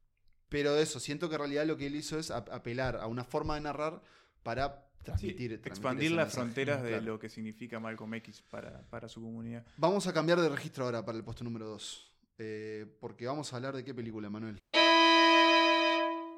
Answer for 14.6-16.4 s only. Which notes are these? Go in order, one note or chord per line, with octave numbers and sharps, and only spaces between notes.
E4 D#5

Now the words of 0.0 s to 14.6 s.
Pero eso, siento que en realidad lo que él hizo es ap- apelar a una forma de narrar para transmitir. transmitir Expandir las mensaje. fronteras de Claro. lo que significa Malcolm X para, para su comunidad. Vamos a cambiar de registro ahora para el puesto número 2. porque vamos a hablar de qué película, Manuel.